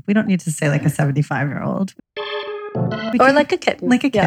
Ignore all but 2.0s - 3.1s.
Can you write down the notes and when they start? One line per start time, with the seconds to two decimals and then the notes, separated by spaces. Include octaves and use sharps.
2.17 G#4 D5 A5 C6 C#6
2.47 G#4
2.75 B2 D3 F3 F#3 A3
2.91 A3 E5 C6 F#6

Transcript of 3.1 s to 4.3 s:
or like a kitten. like a Yeah.